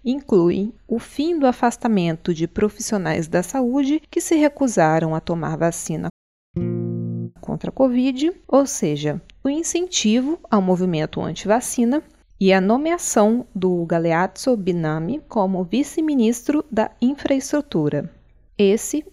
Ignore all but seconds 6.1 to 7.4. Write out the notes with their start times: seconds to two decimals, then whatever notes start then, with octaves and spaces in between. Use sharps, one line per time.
6.56 A#2 F3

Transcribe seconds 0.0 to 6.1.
incluem o fim do afastamento de profissionais da saúde que se recusaram a tomar vacina